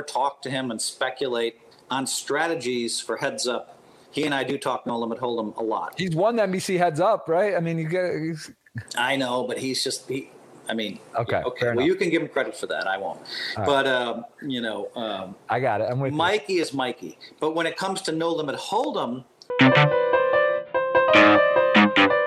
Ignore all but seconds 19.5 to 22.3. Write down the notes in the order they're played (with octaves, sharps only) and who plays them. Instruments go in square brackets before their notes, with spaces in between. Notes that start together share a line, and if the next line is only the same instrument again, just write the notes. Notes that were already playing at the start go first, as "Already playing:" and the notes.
Already playing: [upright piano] B4
[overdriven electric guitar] C3
[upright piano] D5
[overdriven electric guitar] D3 [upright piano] C5
[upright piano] B4
C5
D5
C5
C5
D#5
[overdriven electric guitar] G#2 [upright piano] D5
[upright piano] D5
C5
[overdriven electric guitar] G#2 [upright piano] C5
[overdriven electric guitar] G2 [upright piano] B4
[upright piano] D5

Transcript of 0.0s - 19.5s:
talk to him and speculate on strategies for heads up. He and I do talk no limit hold'em a lot. He's won the NBC heads up, right? I mean, you get. he's- I know, but he's just he. I mean, Okay, okay. Well, enough. you can give him credit for that. I won't. but um, you know, um, I got it. I'm with you. Mikey is Mikey. But when it comes to no limit hold'em